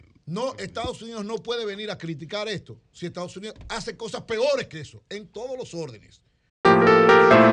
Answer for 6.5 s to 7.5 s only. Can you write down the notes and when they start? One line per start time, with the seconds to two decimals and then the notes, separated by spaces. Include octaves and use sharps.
6.65 A2 F3 A#3 G4 A#4
6.82 A#4
6.87 A4
7.09 G4 A#4
7.31 A#2 A3 E4 C5 E5